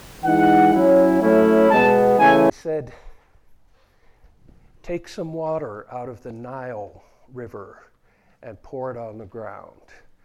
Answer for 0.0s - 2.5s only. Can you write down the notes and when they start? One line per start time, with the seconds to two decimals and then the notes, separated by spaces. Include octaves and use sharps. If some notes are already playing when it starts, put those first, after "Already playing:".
0.23 E3 G#3 D#4 F#5
0.72 F#3 C#4 E4
1.20 F#3 A3 C#4 E4
1.69 B2 G#3 B3 A5
2.18 C#3 E3 A3 E4 G#5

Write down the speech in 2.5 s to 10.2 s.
said, Take some water out of the Nile River and pour it on the ground.